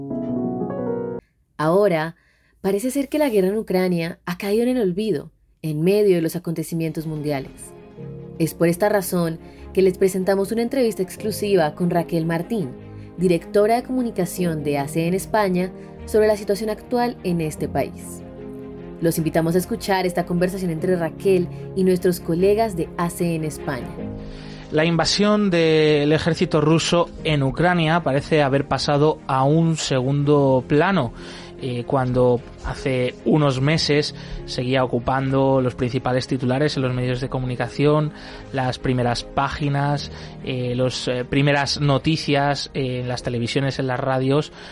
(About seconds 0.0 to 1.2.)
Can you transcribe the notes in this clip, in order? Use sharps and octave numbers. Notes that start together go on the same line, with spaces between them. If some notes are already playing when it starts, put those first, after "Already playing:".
Already playing: C#3
B1 E4
B2
F#4
F#3
F#3 G#4
C#5
B2 B4
A#4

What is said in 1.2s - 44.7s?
Ahora, Parece ser que la guerra en Ucrania ha caído en el olvido en medio de los acontecimientos mundiales. Es por esta razón que les presentamos una entrevista exclusiva con Raquel Martín, directora de comunicación de ACE en España, sobre la situación actual en este país. Los invitamos a escuchar esta conversación entre Raquel y nuestros colegas de ACE en España. La invasión del ejército ruso en Ucrania parece haber pasado a un segundo plano eh, cuando hace unos meses seguía ocupando los principales titulares en los medios de comunicación, las primeras páginas, eh, las eh, primeras noticias en las televisiones, en las radios,